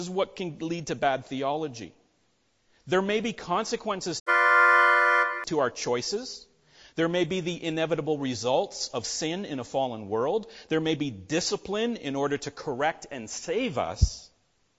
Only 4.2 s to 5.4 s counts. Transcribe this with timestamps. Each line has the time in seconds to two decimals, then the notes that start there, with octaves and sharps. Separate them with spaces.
4.28 F4 B4 D5 C6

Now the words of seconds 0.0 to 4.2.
is what can lead to bad theology. There may be consequences